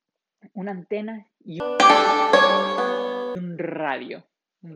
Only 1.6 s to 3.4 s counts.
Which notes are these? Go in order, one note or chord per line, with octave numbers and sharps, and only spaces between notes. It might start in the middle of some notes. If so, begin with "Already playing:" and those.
Already playing: B3 D4
G4
D4 A4
G3 C#5
B3